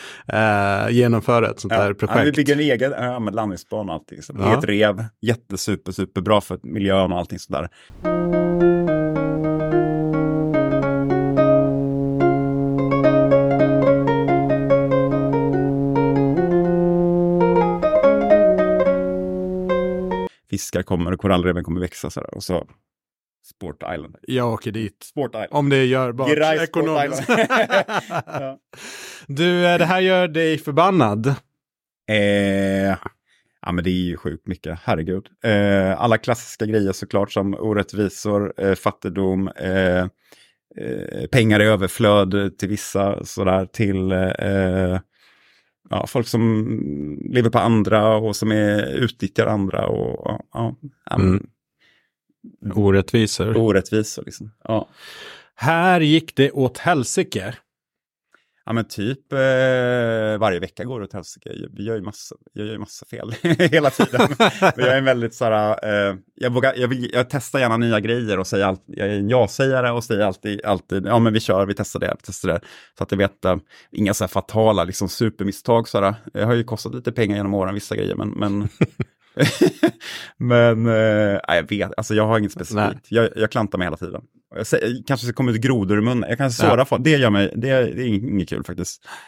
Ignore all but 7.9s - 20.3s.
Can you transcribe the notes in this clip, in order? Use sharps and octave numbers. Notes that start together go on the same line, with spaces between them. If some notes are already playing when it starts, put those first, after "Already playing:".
F3 D#4
D#4
F4
D#3 D#4
C#4
D#4
D#4
F4
C#4
C#3 D#4
D#4
C#4
F#4
D#4 D#5
F4 F5
C5
C#5
D#4 D#5
C#4 C#5
F5
D#4 D#5
C5
C#3 C#4 C#5
A#4
F4 F5
D#4 D#5
C#4 C#5
C5
D#4 D#5
A#4
F#4
A#4
G#4
F3 F#4
F4
F#4
A#4
A#4
G#4
D#4 D#5
C5
G#3 C#4 C#5
F5
D#4 D#5
F#3
D#4 D#5
C5
F#3 C#4 C#5
C5
A#4